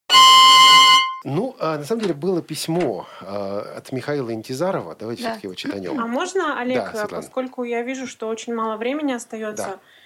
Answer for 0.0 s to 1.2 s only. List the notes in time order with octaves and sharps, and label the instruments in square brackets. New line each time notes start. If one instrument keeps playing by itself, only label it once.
[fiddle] C6 F#6